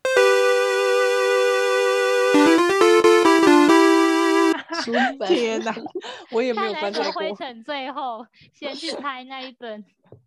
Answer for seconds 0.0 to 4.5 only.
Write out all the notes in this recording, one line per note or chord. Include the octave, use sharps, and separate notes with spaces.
C5
G4 B4
D4
E4
F4
G4
F4 A4
F4 A4
E4 G4
G4
D4 F4
E4 G4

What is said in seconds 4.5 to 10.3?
书 本，天哪！我也没有翻开过。灰尘最后先去拍那一本，